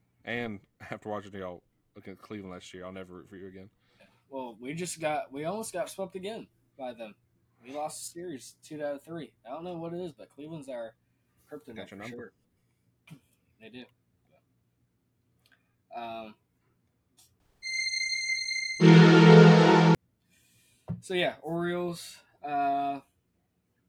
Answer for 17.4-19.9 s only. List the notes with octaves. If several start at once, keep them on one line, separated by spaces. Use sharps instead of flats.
C7
E3 F3 G#3 F#4 A4 A#4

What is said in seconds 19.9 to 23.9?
So yeah, Orioles. Uh,